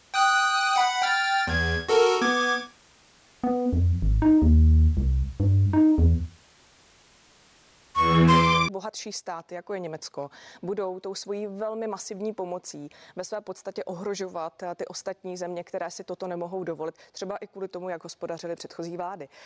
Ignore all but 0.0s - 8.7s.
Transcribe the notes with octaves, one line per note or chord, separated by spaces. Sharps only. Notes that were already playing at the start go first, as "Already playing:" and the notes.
G5 D#6 F#6
F#5 B5
G5 F6 A6
E2 G#6
F#4 A4 A#4
B3 D6 G#6
B3
F2
G#1
D#4
D#2
C2
G2
D#4
E2
E2 E3 C#6
C6 D6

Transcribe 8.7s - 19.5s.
bohatší státy, jako je Německo, budou tou svojí velmi masivní pomocí ve své podstatě ohrožovat ty ostatní země, které si toto nemohou dovolit, třeba i kvůli tomu, jak hospodařili předchozí vlády.